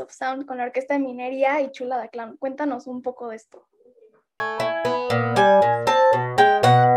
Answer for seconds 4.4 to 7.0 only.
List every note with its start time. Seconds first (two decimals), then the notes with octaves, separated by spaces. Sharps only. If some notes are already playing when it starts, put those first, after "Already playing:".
Already playing: A3 G#5
4.60 E4
4.85 B3
5.10 A#2
5.36 G3 G#5
5.62 A#2
5.87 C4 A5
6.13 B2
6.38 G#3 G5
6.63 B2 F#5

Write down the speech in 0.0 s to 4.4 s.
of Sound con la Orquesta de Minería y Chula de Clown. Cuéntanos un poco de esto.